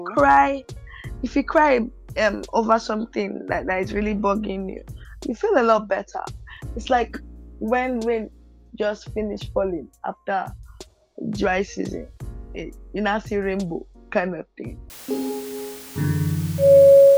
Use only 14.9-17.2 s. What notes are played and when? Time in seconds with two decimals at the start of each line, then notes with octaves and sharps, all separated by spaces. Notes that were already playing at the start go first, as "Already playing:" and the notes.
15.08 C4 G#4
15.96 F#2 D3 E3
16.58 C#5